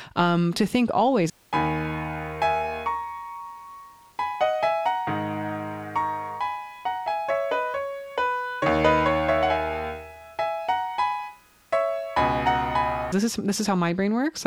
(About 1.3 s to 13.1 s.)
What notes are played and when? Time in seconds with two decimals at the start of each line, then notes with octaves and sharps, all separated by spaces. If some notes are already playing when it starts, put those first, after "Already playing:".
1.53 D#2 D#3 G#5 B5
2.42 E5 G#5
2.86 A#5 C#6
4.19 G#5 B5
4.41 D#5 F#5
4.63 E5 G#5
4.86 F#5 A#5
5.07 G#2 D#3
5.96 A#5 C#6
6.40 G#5 B5
6.85 F#5 A#5
7.06 E5 G#5
7.28 C#5 E5
7.51 B4 D#5
7.74 C#5
8.18 B4
8.62 D#2 D#3 C#5
8.84 B4 D#5
9.06 C#5
9.28 C#5 E5
9.43 F#5
9.50 E5 G#5
10.39 E5 G#5
10.69 F#5 A#5
10.98 G#5 B5
11.72 C#5 E5
12.16 C#2 B2 G#5 B5
12.46 F#5 A#5
12.75 G#5 B5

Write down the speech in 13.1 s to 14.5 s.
This is this is how my brain works.